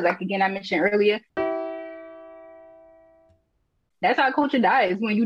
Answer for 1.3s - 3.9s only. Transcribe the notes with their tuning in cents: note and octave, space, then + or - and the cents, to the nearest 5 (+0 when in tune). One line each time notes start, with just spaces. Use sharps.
E4 -15 G4 -35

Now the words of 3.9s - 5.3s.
that's how culture dies when you